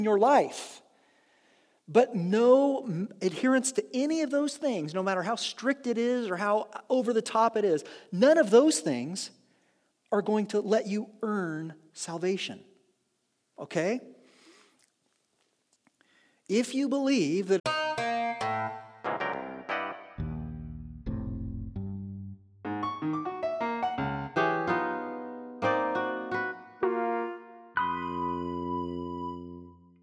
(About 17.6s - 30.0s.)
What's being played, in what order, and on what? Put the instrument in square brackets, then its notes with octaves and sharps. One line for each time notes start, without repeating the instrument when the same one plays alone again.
[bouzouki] D#4
A#3
A2
[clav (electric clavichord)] C#2 G#2 B2 E3 G#3 A#3
C#2 D3 F#3 A#4 G5
C2
G2 E4 G4 D5 D#5 F#5
[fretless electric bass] A#1 D#2
F1 A#1 A2 C3
G2
[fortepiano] G#2
C#6
D#3
D6
F#4
E5
A#3
F#5
C#2
[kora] E3 G4 G#4 C#5
B3 D#4 F4
A#3 C4 D#4 D5
F#4
F#4 B4
[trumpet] A#3 [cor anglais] F4 [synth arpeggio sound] F#4 A#5
[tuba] F2 [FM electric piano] B5 [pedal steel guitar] C6 D#6 F#6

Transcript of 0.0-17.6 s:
your life. But no adherence to any of those things, no matter how strict it is or how over the top it is, none of those things are going to let you earn salvation. Okay? If you believe that